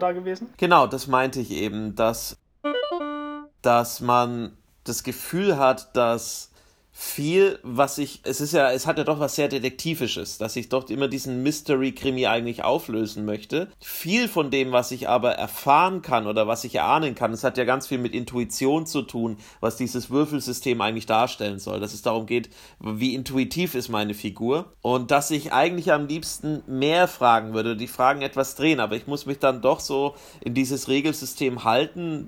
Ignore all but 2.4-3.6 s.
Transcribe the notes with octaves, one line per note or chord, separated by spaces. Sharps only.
D4
B4
D5
F4
D4